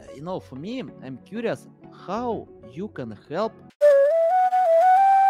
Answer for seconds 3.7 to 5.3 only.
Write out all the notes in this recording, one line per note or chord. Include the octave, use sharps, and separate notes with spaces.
D5
C#5
D5
E5
F#5
F#5
E5
F#5
G5